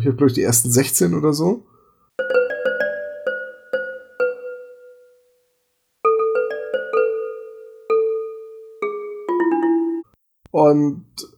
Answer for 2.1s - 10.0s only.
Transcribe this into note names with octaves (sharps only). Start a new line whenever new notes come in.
C5
C5
B4
D5
C5
D5
C5
C5
B4
A4
A4
B4
D5
C5
A4
B4
A4
G#4
F4
E4
D4
E4